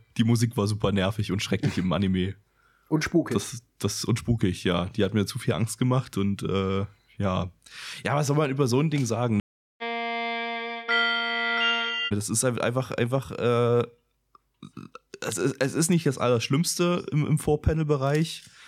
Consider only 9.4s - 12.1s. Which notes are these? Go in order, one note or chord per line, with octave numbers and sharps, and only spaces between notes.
A#3
A#3 F6 B6 G7
F6 F7